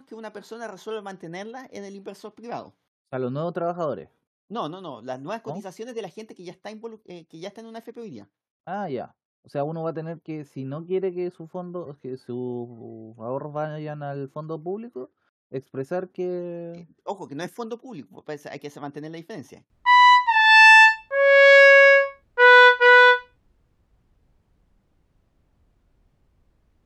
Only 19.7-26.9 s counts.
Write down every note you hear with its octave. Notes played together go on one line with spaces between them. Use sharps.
B5
A5
C#5
B4
B4